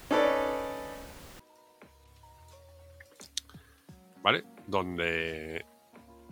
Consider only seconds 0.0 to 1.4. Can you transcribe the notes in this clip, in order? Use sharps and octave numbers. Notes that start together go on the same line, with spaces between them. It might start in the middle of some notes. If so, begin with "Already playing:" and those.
C#4 D#4 A4 B4 D5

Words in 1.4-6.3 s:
¿Vale? Donde